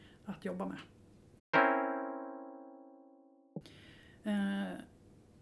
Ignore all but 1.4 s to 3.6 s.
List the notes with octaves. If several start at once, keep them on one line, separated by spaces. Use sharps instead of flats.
C4 C#4 E4 A#4 C5